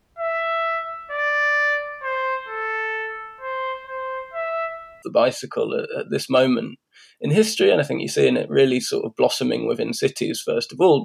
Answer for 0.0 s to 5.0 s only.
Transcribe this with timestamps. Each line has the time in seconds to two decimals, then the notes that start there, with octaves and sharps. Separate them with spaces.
0.19 E5
1.11 D5
2.03 C5
2.49 A4
3.41 C5
3.87 C5
4.34 E5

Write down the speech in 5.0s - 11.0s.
the bicycle at, at, this moment in history. And I think you're seeing it really sort of blossoming within cities first of all,